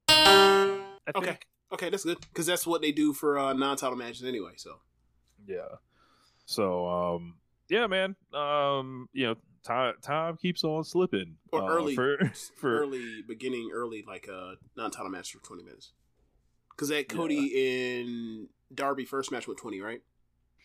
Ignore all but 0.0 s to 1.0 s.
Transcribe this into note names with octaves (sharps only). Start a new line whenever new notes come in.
D#4
G3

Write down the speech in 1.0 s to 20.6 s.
I Okay. think. Okay, that's good because that's what they do for uh, non-title matches anyway. So Yeah. So um yeah, man. Um you know, time time keeps on slipping. or uh, early, for for early beginning, early like uh, non-title match for twenty minutes. Because that Cody in Darby first match with twenty, right?